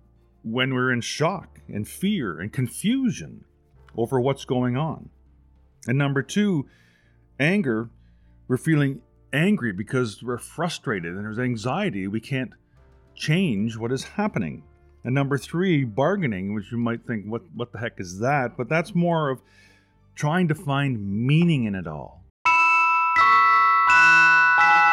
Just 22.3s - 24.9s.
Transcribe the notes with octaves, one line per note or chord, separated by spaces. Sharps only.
B5 E6 C#7 E7
C#6 E6 B6
B5 F#6 E7
G#5 E6 B6 E7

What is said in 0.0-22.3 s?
when we're in shock and fear and confusion over what's going on. And number two, anger, we're feeling angry because we're frustrated and there's anxiety. We can't change what is happening. And number three, bargaining, which you might think, what, what the heck is that? But that's more of trying to find meaning in it all.